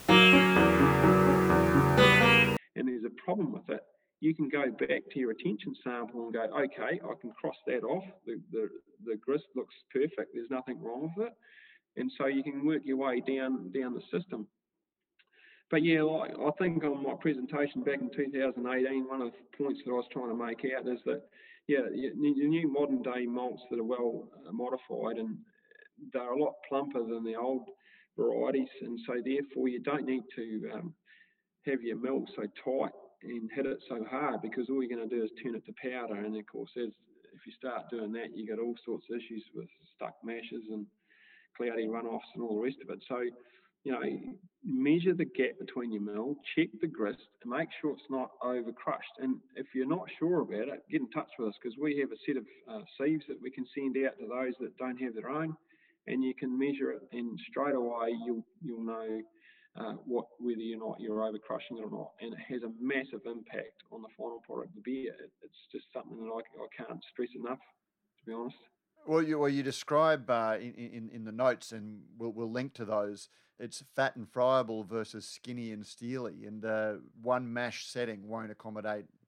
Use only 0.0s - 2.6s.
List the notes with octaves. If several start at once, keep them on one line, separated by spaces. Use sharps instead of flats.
F#3 A#3
C#4
E2
C#3
F#3
C#4
E2
C#3
G3 B3
A#3 B3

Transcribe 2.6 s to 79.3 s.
and there's a problem with it, you can go back to your retention sample and go, okay, I can cross that off. The, the, the grist looks perfect. There's nothing wrong with it. And so you can work your way down down the system. But yeah, I think on my presentation back in 2018, one of the points that I was trying to make out is that, yeah, the new modern day malts that are well uh, modified and they're a lot plumper than the old varieties. And so therefore you don't need to um, have your mill so tight and hit it so hard because all you're going to do is turn it to powder. And of course, as if you start doing that, you get all sorts of issues with stuck mashes and cloudy runoffs and all the rest of it. So, you know, measure the gap between your mill, check the grist, and make sure it's not over crushed. And if you're not sure about it, get in touch with us because we have a set of uh, sieves that we can send out to those that don't have their own, and you can measure it, and straight away you'll you'll know uh, what whether or not you're over crushing it or not, and it has a massive impact on the final product of the beer. It, it's just something that I, I can't stress enough, to be honest. Well, you well you describe uh, in, in in the notes, and we'll we'll link to those. It's fat and friable versus skinny and steely, and uh, one mash setting won't accommodate